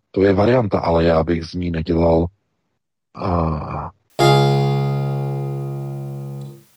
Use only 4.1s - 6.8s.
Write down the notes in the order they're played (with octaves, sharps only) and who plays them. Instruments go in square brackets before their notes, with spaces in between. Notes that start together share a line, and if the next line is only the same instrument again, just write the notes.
[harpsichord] C#2 G#4 F5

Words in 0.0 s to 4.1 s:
to je varianta, ale já bych z ní nedělal a,